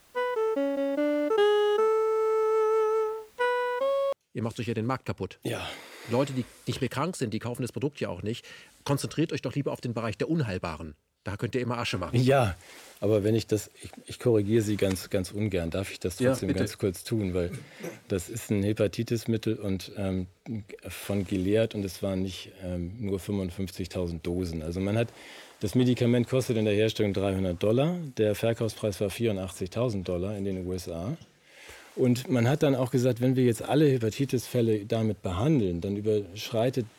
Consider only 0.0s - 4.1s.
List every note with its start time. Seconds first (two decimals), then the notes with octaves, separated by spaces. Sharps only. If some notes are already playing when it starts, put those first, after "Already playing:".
0.16 B4
0.36 A4
0.56 C#4
0.77 C#4
0.97 D4
1.30 A4
1.37 G#4
1.78 A4
3.40 B4
3.81 C#5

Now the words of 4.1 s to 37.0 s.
Ihr macht euch ja den Markt kaputt. Ja. Leute, die nicht mehr krank sind, die kaufen das Produkt ja auch nicht. Konzentriert euch doch lieber auf den Bereich der Unheilbaren. Da könnt ihr immer Asche machen. Ja, aber wenn ich das, ich, ich korrigiere Sie ganz, ganz ungern, darf ich das trotzdem ja, ganz kurz tun, weil das ist ein Hepatitismittel und ähm, von Gilead und es waren nicht ähm, nur 55.000 Dosen. Also man hat, das Medikament kostet in der Herstellung 300 Dollar, der Verkaufspreis war 84.000 Dollar in den USA. Und man hat dann auch gesagt, wenn wir jetzt alle Hepatitis-Fälle damit behandeln, dann überschreitet